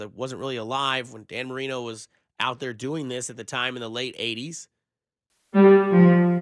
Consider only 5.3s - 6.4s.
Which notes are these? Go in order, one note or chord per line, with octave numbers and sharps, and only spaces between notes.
G3
F3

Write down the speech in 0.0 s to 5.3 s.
I wasn't really alive when Dan Marino was out there doing this at the time in the late 80s.